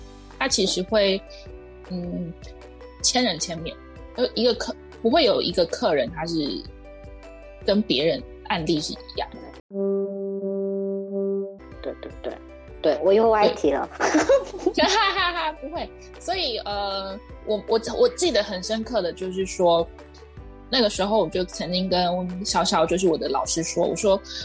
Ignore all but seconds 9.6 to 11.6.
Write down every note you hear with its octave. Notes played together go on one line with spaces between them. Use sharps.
G3
G3
G3
G3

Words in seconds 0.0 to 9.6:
它其实会，嗯，千人千面，呃，一个客不会有一个客人他是跟别人案例是一样的，